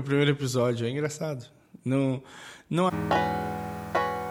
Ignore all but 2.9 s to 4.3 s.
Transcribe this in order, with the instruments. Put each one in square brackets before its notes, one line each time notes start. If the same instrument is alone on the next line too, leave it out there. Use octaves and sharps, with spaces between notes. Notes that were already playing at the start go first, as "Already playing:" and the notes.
Already playing: [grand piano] E2 G#2
[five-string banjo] C#4 F#4 B4
C#4 F#4 B4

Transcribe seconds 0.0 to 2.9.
o primeiro episódio, é engraçado. Não, não